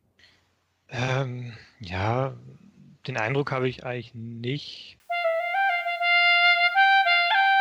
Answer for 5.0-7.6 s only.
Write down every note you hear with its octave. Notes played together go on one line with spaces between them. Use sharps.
F5
E5
F5
G5
F5
F5
F5
G5
F5
A5
G5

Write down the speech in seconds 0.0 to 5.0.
Ähm, ja, den Eindruck habe ich eigentlich nicht.